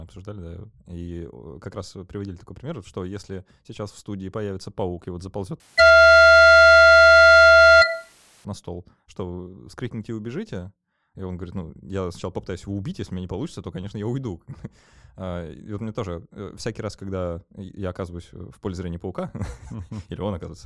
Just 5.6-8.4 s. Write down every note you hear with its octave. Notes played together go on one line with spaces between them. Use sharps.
E5 F6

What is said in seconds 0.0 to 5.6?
обсуждали, да, и э, как раз приводили такой пример, что если сейчас в студии появится паук и вот заползет